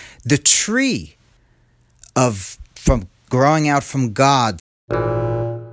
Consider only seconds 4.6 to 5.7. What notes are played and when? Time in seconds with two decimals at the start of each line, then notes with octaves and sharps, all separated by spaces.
4.91 G#1 A#2 E3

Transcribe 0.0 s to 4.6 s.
the tree of from growing out from God